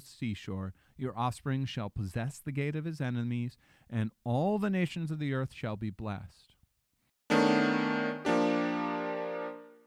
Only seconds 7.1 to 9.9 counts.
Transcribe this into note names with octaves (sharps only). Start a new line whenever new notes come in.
D#3 A3 B3 C#4 D4
F3 A#3 D4 G4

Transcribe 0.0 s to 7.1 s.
seashore. Your offspring shall possess the gate of his enemies, and all the nations of the earth shall be blessed.